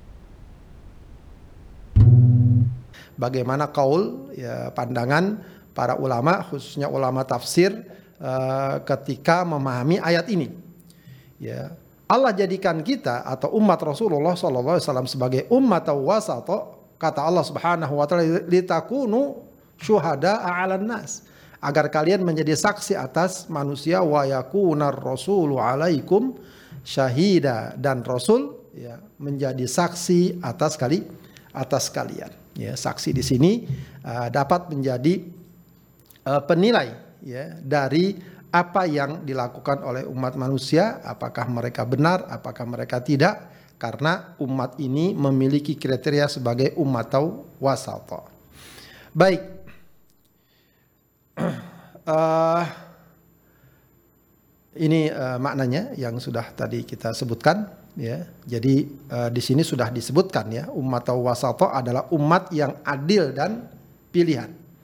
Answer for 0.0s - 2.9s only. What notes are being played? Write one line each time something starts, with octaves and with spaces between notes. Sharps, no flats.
G#2 B2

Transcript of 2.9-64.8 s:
bagaimana kaul ya pandangan para ulama khususnya ulama tafsir uh, ketika memahami ayat ini. Ya, Allah jadikan kita atau umat Rasulullah SAW sebagai umat wasata kata Allah Subhanahu wa taala litakunu syuhada 'alan nas agar kalian menjadi saksi atas manusia wa yakunar rasulu alaikum syahida dan rasul ya menjadi saksi atas kali atas kalian. Ya saksi di sini uh, dapat menjadi uh, penilai ya dari apa yang dilakukan oleh umat manusia, apakah mereka benar, apakah mereka tidak, karena umat ini memiliki kriteria sebagai umat atau wasata. Baik, uh, ini uh, maknanya yang sudah tadi kita sebutkan, ya. Jadi uh, di sini sudah disebutkan ya, umat atau wasata adalah umat yang adil dan pilihan,